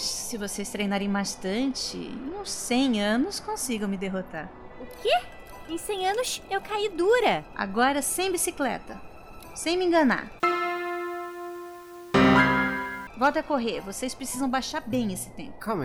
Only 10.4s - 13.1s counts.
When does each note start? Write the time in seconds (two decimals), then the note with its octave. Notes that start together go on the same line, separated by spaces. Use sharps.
10.43 F4 E6 C7
12.14 G#1 C#2 G3 C4 G4
12.36 B5 F6 G6 G#6 C7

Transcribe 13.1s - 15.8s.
Volta a correr, vocês precisam baixar bem esse tempo. Calma